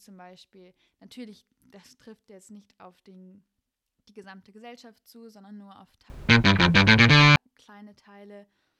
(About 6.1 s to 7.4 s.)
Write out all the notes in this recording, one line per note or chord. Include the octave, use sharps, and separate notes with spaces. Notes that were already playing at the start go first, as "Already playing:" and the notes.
A#2
G2
F2
G2
A2
A#2
D3